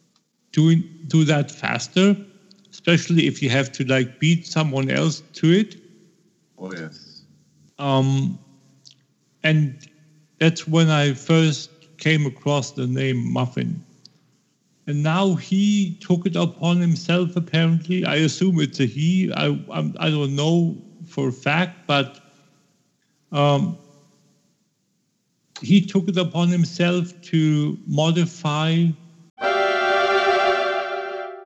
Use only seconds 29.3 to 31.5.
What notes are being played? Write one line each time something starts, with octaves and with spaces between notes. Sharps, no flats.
F#4 G4 D5 E5 F5 G5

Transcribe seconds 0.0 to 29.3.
doing do that faster, especially if you have to like beat someone else to it. Oh yes. Um, and that's when I first came across the name Muffin. And now he took it upon himself, apparently. I assume it's a he. I, I'm, I don't know for a fact, but um, he took it upon himself to modify